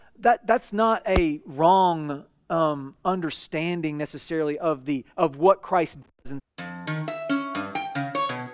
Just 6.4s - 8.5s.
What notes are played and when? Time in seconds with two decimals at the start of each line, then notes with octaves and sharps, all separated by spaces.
6.58 F2
6.87 D#3
7.08 E5
7.29 C#4
7.55 G2
7.75 G5
7.95 C#3
8.15 C#5
8.29 B2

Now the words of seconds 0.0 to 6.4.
that, that's not a wrong um, understanding necessarily of, the, of what Christ does in